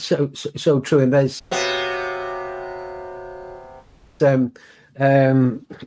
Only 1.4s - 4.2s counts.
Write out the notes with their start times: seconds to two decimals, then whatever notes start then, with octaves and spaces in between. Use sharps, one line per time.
1.51 C3 B3 F#4 C#5 F5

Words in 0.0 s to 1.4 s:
so so true. And there's